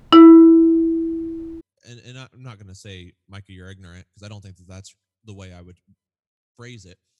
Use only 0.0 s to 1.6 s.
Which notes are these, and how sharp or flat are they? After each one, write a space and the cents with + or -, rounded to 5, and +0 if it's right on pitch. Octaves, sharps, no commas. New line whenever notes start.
E4 -5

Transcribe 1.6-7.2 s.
and, and I'm not going to say, Micah, you're ignorant, because I don't think that that's the way I would phrase it.